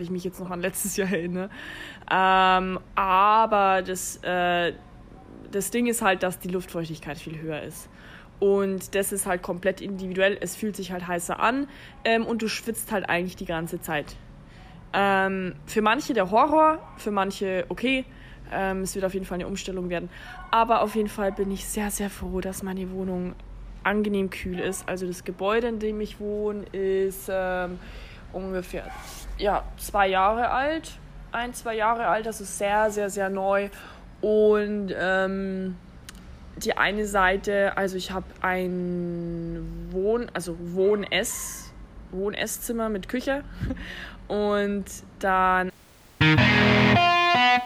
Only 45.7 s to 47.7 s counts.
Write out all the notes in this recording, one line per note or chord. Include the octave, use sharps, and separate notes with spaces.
D#3
B2 G#3
F4
B3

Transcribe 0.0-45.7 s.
ich mich jetzt noch an letztes Jahr erinnere. Ähm, aber das, äh, das Ding ist halt, dass die Luftfeuchtigkeit viel höher ist. Und das ist halt komplett individuell. Es fühlt sich halt heißer an ähm, und du schwitzt halt eigentlich die ganze Zeit. Ähm, für manche der Horror, für manche okay. Ähm, es wird auf jeden Fall eine Umstellung werden. Aber auf jeden Fall bin ich sehr, sehr froh, dass meine Wohnung angenehm kühl ist. Also das Gebäude, in dem ich wohne, ist ähm, ungefähr ja, zwei Jahre alt. Ein, zwei Jahre alt. Ist sehr, sehr, sehr neu. Und ähm, die eine Seite, also ich habe ein Wohn-, also Wohn-Ess, Wohn-Esszimmer mit Küche und dann